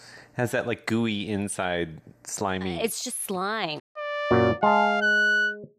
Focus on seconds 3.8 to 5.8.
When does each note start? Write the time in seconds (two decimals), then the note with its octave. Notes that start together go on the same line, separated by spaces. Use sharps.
3.98 D5
4.31 F#2 A#2 F#3
4.63 G#3 F5 A5
5.02 F#6